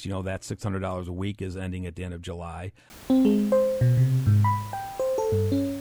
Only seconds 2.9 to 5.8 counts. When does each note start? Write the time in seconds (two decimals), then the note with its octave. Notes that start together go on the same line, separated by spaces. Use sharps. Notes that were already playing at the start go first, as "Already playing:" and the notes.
3.10 C4
3.25 G#3
3.52 C5
3.81 B2
3.97 C3
4.27 G#2
4.44 B5
4.73 G5
5.00 C5
5.18 A4
5.32 G2
5.52 C#4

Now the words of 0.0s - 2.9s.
You know, that six hundred dollars a week is ending at the end of July.